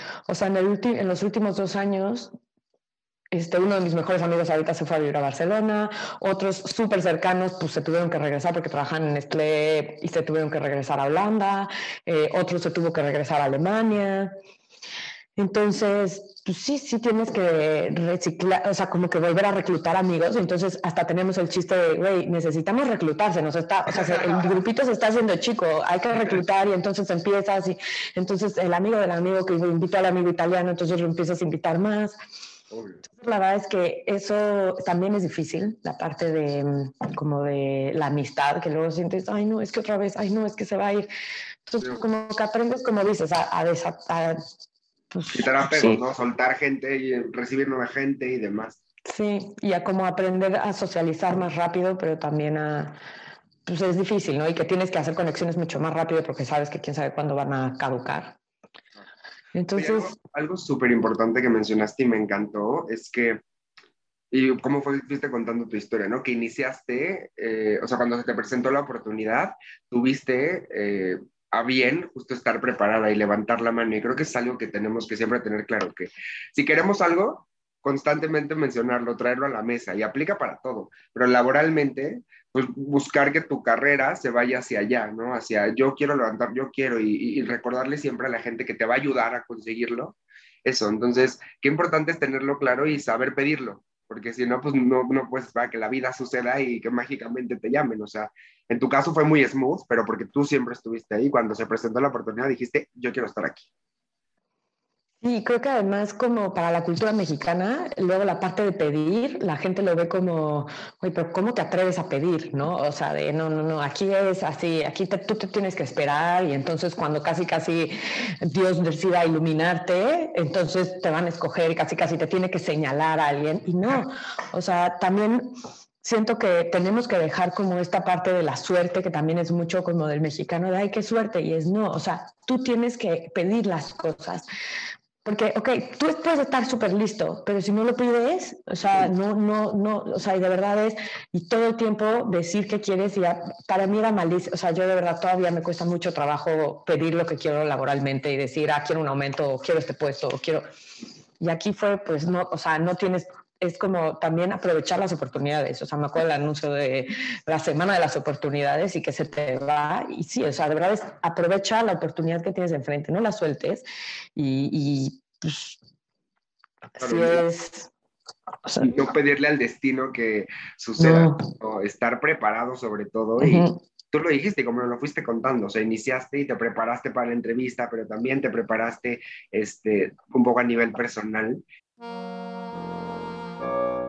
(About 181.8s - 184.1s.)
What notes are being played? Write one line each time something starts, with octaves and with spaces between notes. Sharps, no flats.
F#3 A#3
F1 F3
B1 C#5 D6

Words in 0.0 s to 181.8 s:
O sea, en, el en los últimos dos años, este, uno de mis mejores amigos ahorita se fue a vivir a Barcelona, otros súper cercanos pues se tuvieron que regresar porque trabajan en Nestlé y se tuvieron que regresar a Holanda, eh, otros se tuvo que regresar a Alemania. Entonces, pues sí, sí tienes que reciclar, o sea, como que volver a reclutar amigos. Entonces, hasta tenemos el chiste de, güey, necesitamos reclutarse, nos está, o sea, el grupito se está haciendo chico, hay que reclutar y entonces empiezas y entonces el amigo del amigo que invita al amigo italiano, entonces lo empiezas a invitar más. La verdad es que eso también es difícil, la parte de como de la amistad, que luego sientes, ay no, es que otra vez, ay no, es que se va a ir. Entonces, como que aprendes, como dices, a, a, a pues, y ¿no? Soltar gente y recibir nueva gente y demás. Sí, y a como aprender a socializar más rápido, pero también a, pues es difícil, ¿no? Y que tienes que hacer conexiones mucho más rápido porque sabes que quién sabe cuándo van a caducar. Entonces... algo, súper importante que mencionaste y me encantó es que, y cómo fuiste contando tu historia, ¿no? Que iniciaste, eh, o sea, cuando se te presentó la oportunidad, tuviste... Eh, a bien justo estar preparada y levantar la mano. Y creo que es algo que tenemos que siempre tener claro, que si queremos algo, constantemente mencionarlo, traerlo a la mesa y aplica para todo, pero laboralmente, pues buscar que tu carrera se vaya hacia allá, ¿no? Hacia yo quiero levantar, yo quiero y, y recordarle siempre a la gente que te va a ayudar a conseguirlo. Eso, entonces, qué importante es tenerlo claro y saber pedirlo, porque si no, pues no, no puedes esperar que la vida suceda y que mágicamente te llamen. O sea, en tu caso fue muy smooth, pero porque tú siempre estuviste ahí. Cuando se presentó la oportunidad dijiste, yo quiero estar aquí. Sí, creo que además como para la cultura mexicana, luego la parte de pedir, la gente lo ve como, oye, pero ¿cómo te atreves a pedir? ¿No? O sea, de no, no, no, aquí es así, aquí tú te tienes que esperar y entonces cuando casi, casi Dios decida iluminarte, entonces te van a escoger y casi, casi te tiene que señalar a alguien y no, o sea, también siento que tenemos que dejar como esta parte de la suerte, que también es mucho como del mexicano, de ay, qué suerte, y es no, o sea, tú tienes que pedir las cosas porque, ok, tú puedes estar súper listo, pero si no lo pides, o sea, no, no, no, o sea, y de verdad es, y todo el tiempo decir qué quieres, y para mí era malicia, o sea, yo de verdad todavía me cuesta mucho trabajo pedir lo que quiero laboralmente y decir, ah, quiero un aumento, quiero este puesto, quiero... Y aquí fue, pues, no, o sea, no tienes es como también aprovechar las oportunidades. O sea, me acuerdo del anuncio de la semana de las oportunidades y que se te va. Y sí, o sea, de verdad es aprovecha la oportunidad que tienes enfrente, no la sueltes. Y, y pues, así es. no pedirle al destino que suceda, o estar preparado sobre todo. Y tú lo dijiste, como lo fuiste contando, o sea, iniciaste y te preparaste para la entrevista, pero también te preparaste este, un poco a nivel personal